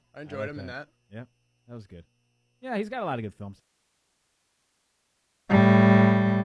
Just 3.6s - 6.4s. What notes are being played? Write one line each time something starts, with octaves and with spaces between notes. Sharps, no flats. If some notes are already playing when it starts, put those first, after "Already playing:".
A2 G3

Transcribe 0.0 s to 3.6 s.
I enjoyed like him in that. That was good. Yeah, he's got a lot of good films.